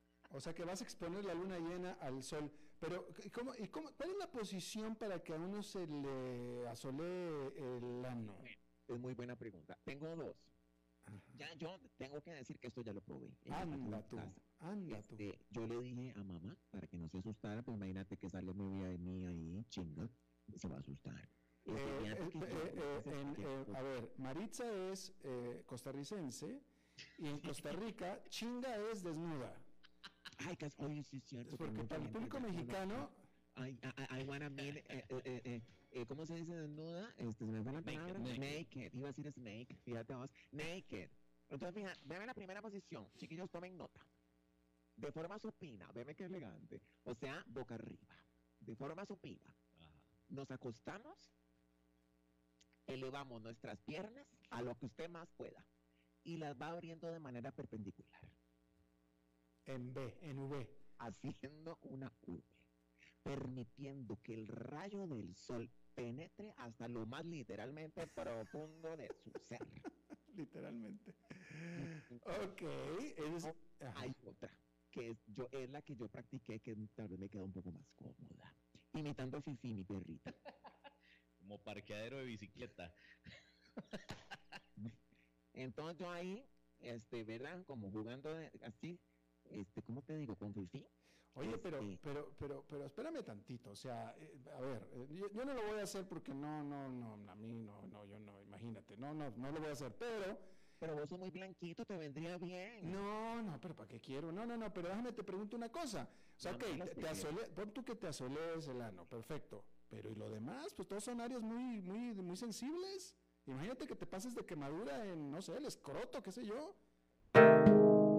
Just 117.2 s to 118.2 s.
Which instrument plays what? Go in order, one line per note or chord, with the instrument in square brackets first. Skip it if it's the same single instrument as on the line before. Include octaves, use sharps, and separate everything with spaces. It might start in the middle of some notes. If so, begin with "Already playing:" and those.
[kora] C3 D#3 A3
[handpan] G#3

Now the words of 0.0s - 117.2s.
O sea que vas a exponer la luna llena al sol. Pero, ¿cómo, y cómo, ¿cuál es la posición para que a uno se le asolee el ano? Es muy buena pregunta. Tengo dos. Ya yo tengo que decir que esto ya lo probé. Anda tú, anda este, Yo le dije a mamá, para que no se asustara, pues imagínate que sale mi de mí ahí, chinga se va a asustar. Eh, eh, eh, a ver, Maritza es costarricense y en Costa Rica chinga es desnuda. Ay, que, oye, sí es cierto. porque para el público mexicano... I, I, wanna mean, ¿cómo se dice desnuda? Este, se me va la palabra. Naked, naked. Iba a decir snake, fíjate vos. Naked. Entonces, fíjate, veme la primera posición. Chiquillos, tomen nota. De forma supina, veme qué elegante. O sea, boca arriba. De forma supina nos acostamos, elevamos nuestras piernas a lo que usted más pueda y las va abriendo de manera perpendicular. En B, en V. Haciendo una V, permitiendo que el rayo del sol penetre hasta lo más literalmente profundo de su ser. literalmente. ok. Hay otra, que es, yo, es la que yo practiqué, que tal vez me queda un poco más cómoda imitando a Fifi, mi perrita. Como parqueadero de bicicleta. Entonces yo ahí, este, ¿verdad? Como jugando así, este, ¿cómo te digo? Con Fifi. Oye, pero, este pero, pero, pero espérame tantito, o sea, eh, a ver, eh, yo, no lo voy a hacer porque no, no, no, a mí no, no, yo no, imagínate, no, no, no lo voy a hacer, pero Pero vos sos muy blanquito, te vendría bien. No, no, pero ¿para qué quiero? No, no, no, pero déjame te pregunto una cosa. O sea, No, ok, no te, te sé. asole- pon tú que te asolees el ano, perfecto. Pero ¿y lo demás? Pues todos son áreas muy, muy, muy sensibles. Imagínate que te pases de quemadura en, no sé, el escroto, qué sé yo.